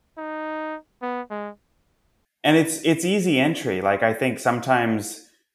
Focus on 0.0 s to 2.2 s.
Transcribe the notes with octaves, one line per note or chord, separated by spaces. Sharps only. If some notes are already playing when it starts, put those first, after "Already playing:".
D#4
B3
G#3